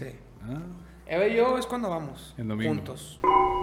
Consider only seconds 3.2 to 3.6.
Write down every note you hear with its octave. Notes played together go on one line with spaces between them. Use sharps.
F#4 G5 B5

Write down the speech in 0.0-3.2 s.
Sí. Ah, Eva y yo es cuando vamos. En domingo. Juntos.